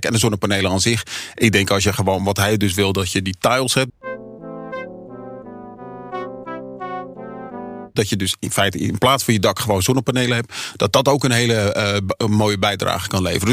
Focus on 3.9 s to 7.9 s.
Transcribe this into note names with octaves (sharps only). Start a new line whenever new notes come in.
B2 A3 C4 C5
E3 A3 C4
A2 F#3 C4 C5
B2 G3 C4
A2 G3 B3
C3 F#3 B3
B2 G3 C4 F#4
C3 G3 C4 E4
C3 F#3 C4 F#4
C3 F#3 A3 C4
A2 G3 B3